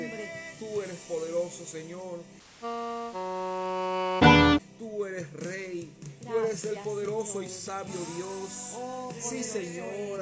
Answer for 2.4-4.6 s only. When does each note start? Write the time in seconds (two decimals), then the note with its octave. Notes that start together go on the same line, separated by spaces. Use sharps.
2.63 A#3
3.14 F#3
4.22 E1 D#2 B3 D4 F#5 A5 B5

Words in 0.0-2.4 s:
nombre. Tú eres poderoso, Señor.